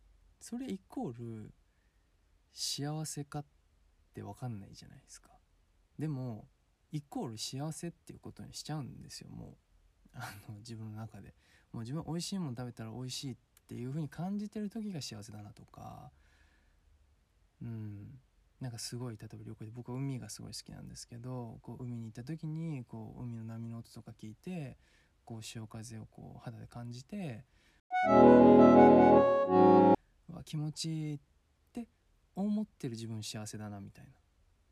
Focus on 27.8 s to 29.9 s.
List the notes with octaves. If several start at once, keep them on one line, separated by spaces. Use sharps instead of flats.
F#5
E2 B2 G#3 C#4 E5
B4
G#4
E5
F#5
F#5
C#5
G#2 F#3 C#4 F#4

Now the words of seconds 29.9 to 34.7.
わ気持ちいいって思ってる自分幸せだなみたいな。